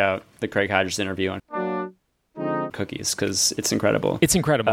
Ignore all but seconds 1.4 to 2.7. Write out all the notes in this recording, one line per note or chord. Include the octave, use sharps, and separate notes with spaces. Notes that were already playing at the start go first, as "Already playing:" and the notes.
F#3 A#3 D4
D3 F3 G#3 C4 D#4